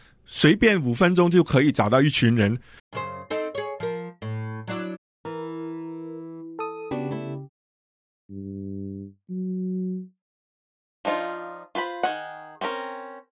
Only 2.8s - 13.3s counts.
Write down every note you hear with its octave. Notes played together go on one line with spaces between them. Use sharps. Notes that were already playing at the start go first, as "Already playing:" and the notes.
F#2 C#3 C5
C4 D#4 A4
G#4 C#5
F3 A#4
A2
F#3 D4 E4
E3 A#4
A4 D#6
C#3 B3 D4 F#4 G4
A3 E4
G2
F#3
F3 D4 D#4 F4
F4 B4 C5 B5
D#3 G#4 F#5
C4 C#4 E4 A#4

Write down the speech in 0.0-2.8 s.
随便五分钟就可以找到一群人，